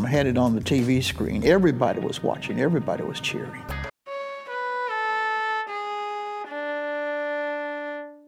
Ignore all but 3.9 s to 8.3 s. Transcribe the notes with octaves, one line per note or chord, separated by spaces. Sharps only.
C#5
B4
A4
G#4
D4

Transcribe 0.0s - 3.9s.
had it on the TV screen. Everybody was watching, everybody was cheering.